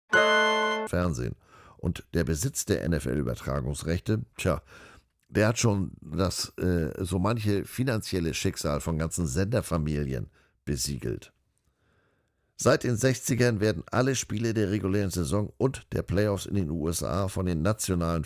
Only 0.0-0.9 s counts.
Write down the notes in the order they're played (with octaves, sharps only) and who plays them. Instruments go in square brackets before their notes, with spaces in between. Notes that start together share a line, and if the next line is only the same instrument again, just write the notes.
[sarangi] A3 [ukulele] A4 C#5 D#5 [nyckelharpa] C6 [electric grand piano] F#6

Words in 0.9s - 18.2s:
Fernsehen. Und der Besitz der NFL-Übertragungsrechte, tja, der hat schon das äh, so manche finanzielle Schicksal von ganzen Senderfamilien besiegelt. Seit den 60ern werden alle Spiele der regulären Saison und der Playoffs in den USA von den nationalen